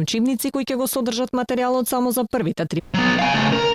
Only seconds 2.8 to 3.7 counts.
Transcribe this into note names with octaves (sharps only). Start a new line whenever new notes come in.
F#3 B3
F5 G#5
C#3 A3
A#4